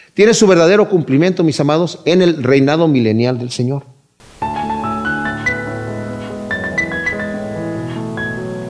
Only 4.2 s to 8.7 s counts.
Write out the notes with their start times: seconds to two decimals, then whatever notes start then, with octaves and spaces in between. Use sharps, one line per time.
4.41 D2 A5
4.56 G#5
4.63 A3
4.70 A5
4.84 D2 E6
5.04 D3 F#6
5.25 A2 A6
5.46 B3 B6
5.67 A2
5.88 G#3
6.08 B3
6.30 G#3
6.50 F#2 A6
6.64 A6
6.72 E3
6.78 B6
6.92 B3 G#6
7.06 B6
7.12 G#3
7.20 A6
7.34 A2
7.55 E3
7.75 B2
7.96 A3
8.16 B2 G#6
8.37 F#3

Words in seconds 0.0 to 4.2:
tiene su verdadero cumplimiento, mis amados, en el reinado milenial del Señor.